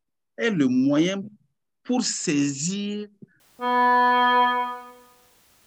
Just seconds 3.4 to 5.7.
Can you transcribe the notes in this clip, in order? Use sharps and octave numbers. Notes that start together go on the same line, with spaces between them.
B3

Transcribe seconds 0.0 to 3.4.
est le moyen pour saisir